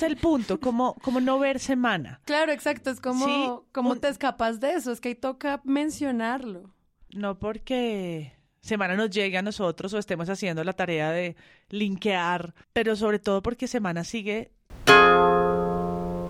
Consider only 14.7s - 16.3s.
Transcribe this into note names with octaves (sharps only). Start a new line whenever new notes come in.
F2 F3 G#4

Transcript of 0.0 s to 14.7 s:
el punto, como, como no ver semana. Claro, exacto, es como, ¿cómo te escapas de eso? Es que ahí toca mencionarlo. No porque Semana nos llegue a nosotros o estemos haciendo la tarea de linkear, pero sobre todo porque Semana sigue